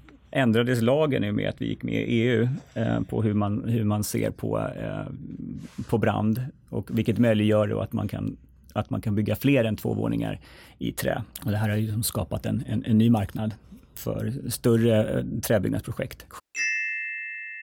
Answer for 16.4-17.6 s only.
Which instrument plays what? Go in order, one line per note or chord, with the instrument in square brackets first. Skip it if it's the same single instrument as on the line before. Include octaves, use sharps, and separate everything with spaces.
[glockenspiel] A6 A#6 C7 E7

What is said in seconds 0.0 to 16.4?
ändrades lagen i och med att vi gick med i EU eh, på hur man, hur man ser på, eh, på brand och vilket möjliggör då att man kan att man kan bygga fler än två våningar i trä. Och det här har ju liksom skapat en, en, en ny marknad för större eh, träbyggnadsprojekt.